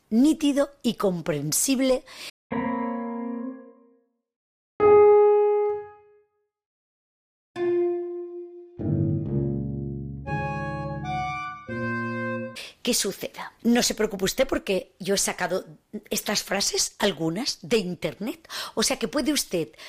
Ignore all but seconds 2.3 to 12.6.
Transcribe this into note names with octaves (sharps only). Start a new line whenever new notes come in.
A#3 C4 C#5 A#5 B5
G#4
F4
G1 A2 D#3
C#2 A#2
C#2 G#2 D#3 C#5 G#5
F#5 D6
A#2 C5